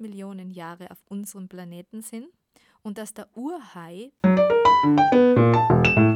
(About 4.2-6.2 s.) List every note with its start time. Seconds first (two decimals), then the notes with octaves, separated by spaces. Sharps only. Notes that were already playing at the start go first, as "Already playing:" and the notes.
4.24 F#3
4.37 D5
4.50 A#4
4.65 B5
4.83 D3
4.98 G5
5.12 B3
5.36 A#2
5.54 A5
5.70 E1
5.85 E7
5.97 A2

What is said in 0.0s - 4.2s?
Millionen Jahre auf unserem Planeten sind und dass der Urhai